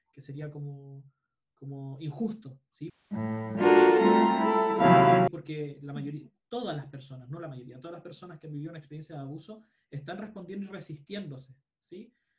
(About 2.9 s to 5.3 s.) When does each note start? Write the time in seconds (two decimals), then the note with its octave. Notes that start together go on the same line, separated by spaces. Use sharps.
3.12 A2
3.58 A#3 D4 F4 F#4 A4 A#4
4.00 G3 A3 C4 F4 A#5
4.41 E4 A4
4.80 D#2 C3 F3 F#3 E4 F5